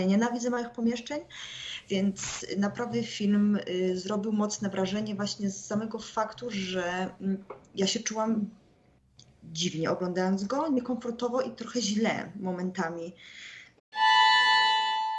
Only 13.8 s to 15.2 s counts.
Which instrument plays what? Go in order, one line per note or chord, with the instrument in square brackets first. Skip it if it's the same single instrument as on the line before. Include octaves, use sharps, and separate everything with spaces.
[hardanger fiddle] A5 B5